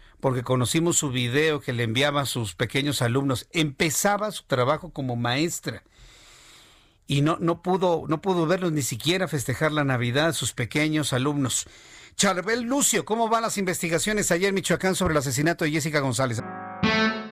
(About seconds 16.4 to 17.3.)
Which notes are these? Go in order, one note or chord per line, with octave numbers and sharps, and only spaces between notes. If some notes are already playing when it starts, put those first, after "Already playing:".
Already playing: G#2 F#3 C4
A3